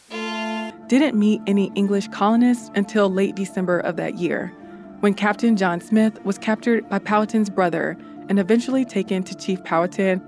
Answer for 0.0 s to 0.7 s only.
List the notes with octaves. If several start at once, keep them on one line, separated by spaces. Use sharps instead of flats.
A3 F4